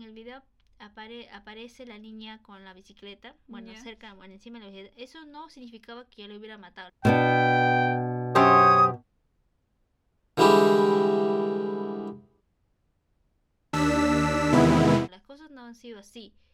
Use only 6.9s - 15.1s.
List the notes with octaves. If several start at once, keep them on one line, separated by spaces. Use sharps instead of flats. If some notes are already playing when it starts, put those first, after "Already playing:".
B2 B3 D4 G5
F#2 G4 C5 C#5 D#6
D3 E3 G3 G#3 E4 G4
D#2 D4 E6 B6
E2 C3 D#3 G#3 B3 E4